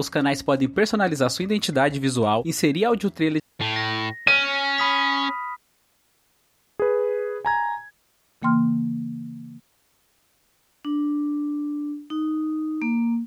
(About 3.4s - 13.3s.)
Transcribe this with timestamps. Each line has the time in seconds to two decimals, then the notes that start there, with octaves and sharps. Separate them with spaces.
3.61 A2
3.76 A#6
4.27 C#4 F6 D#7
4.78 B5 D#6 B6
6.79 G#4 B4
7.45 G#5 A#5 G#6
8.42 C#3 E3 A#3 G5 C6 F6
10.85 D4
12.10 D#4
12.82 A#3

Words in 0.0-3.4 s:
os canais podem personalizar sua identidade visual, inserir áudio trailer